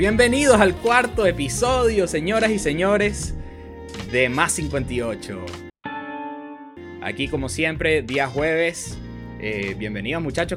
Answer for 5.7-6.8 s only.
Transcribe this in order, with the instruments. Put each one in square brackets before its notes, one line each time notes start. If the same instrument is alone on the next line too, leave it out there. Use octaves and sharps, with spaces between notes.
[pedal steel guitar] C#4 D4 A4 A5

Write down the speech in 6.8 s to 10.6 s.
Aquí, como siempre, día jueves. Eh, bienvenidos, muchachos.